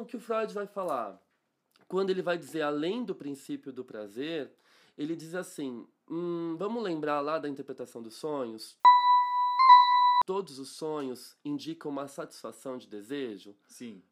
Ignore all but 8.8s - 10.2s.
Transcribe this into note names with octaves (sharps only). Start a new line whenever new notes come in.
B5
C6
B5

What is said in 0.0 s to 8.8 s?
o que o Freud vai falar? Quando ele vai dizer além do princípio do prazer, ele diz assim: hum, vamos lembrar lá da interpretação dos sonhos?